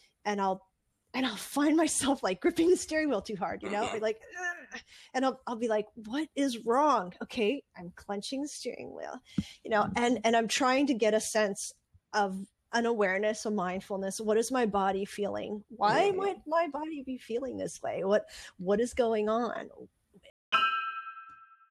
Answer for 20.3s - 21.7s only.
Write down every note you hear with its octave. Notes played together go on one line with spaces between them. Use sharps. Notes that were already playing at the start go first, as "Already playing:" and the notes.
E6 G6 D#7 F7 F#7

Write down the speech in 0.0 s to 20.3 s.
and I'll and I'll find myself like gripping the steering wheel too hard, you know, like, and I'll, I'll be like, what is wrong? Okay. I'm clenching the steering wheel, you know, and, and I'm trying to get a sense of an awareness, a mindfulness. What is my body feeling? Why might my body be feeling this way? What, what is going on?